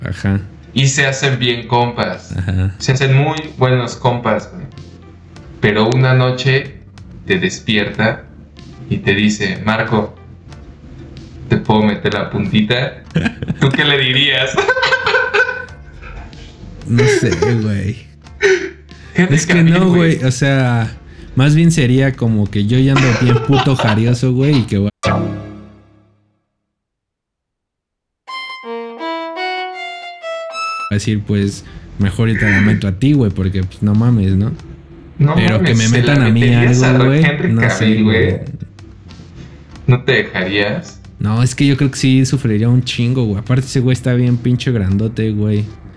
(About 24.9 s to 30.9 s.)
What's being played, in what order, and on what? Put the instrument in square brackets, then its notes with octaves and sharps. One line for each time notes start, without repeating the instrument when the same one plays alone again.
[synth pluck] C#2 G#2 F3 C#5 E5 D6
[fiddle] C6
A#3
E4
F#4
F5
E5
E6